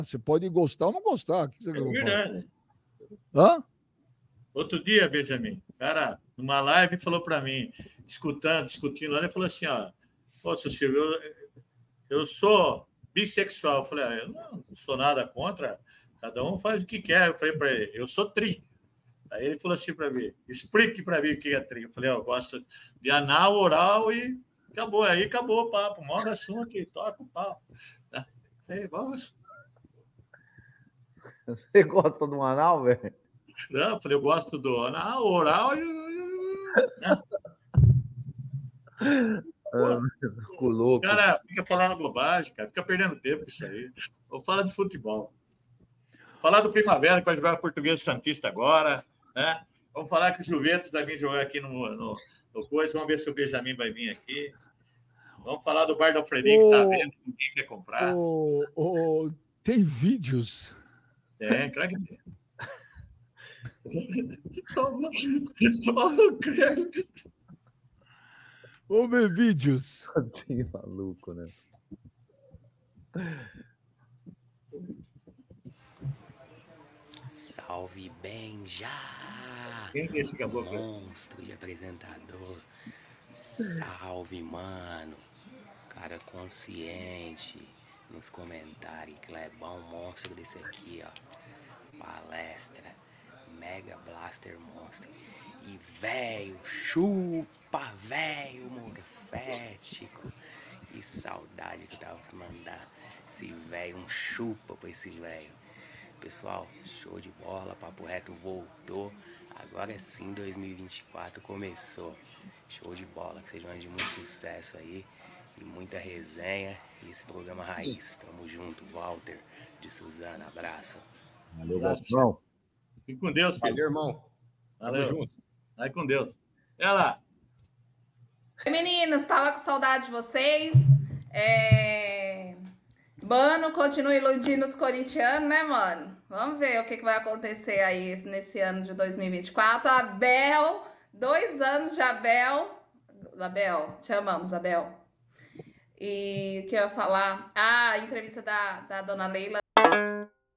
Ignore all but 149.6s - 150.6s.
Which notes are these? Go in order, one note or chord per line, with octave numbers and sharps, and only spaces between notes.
A3
E3
G#3